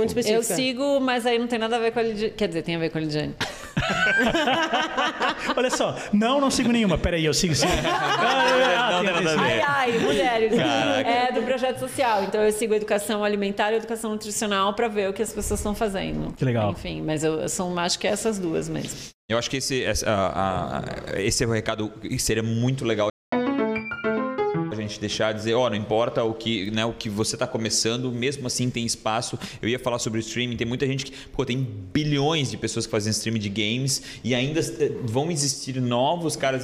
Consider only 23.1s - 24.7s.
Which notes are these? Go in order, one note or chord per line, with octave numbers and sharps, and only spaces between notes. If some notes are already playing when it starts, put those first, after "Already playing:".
B3
C#4
A3
D7
F6
A3
C4
G#4
E3